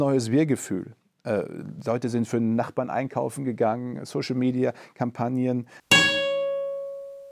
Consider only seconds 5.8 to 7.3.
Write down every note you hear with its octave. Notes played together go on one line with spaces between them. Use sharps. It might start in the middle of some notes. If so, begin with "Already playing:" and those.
C#5